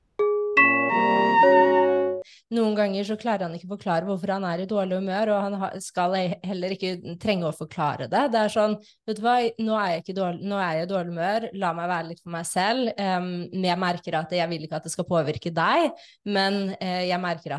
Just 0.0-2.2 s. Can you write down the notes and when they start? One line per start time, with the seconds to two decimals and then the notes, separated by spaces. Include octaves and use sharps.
0.19 G#4
0.57 A#2 C#4 C#6 B6 E7
0.92 C3 G3 A#3 A#5
1.43 G#2 C#4 F#4 C#5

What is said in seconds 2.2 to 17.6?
noen ganger så klarer han ikke forklare hvorfor han er i dårlig humør, og han skal heller ikke trenge å forklare det. Det er sånn, vet du hva, nå er jeg, dårlig, nå er jeg i dårlig humør, la meg være litt for meg selv. Um, jeg merker at jeg vil ikke at det skal påvirke deg, men uh, jeg merker